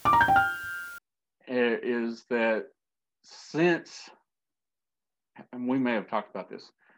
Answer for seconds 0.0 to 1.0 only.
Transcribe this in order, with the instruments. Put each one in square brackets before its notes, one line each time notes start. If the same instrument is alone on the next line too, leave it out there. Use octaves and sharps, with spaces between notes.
[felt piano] D6
A#5
G6
G5
F6